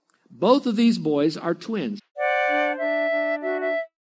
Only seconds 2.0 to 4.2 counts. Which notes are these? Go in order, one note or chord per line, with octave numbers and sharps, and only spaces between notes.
C5 D5 F#5
D4
D4 E5
D4
F#4 E5
E5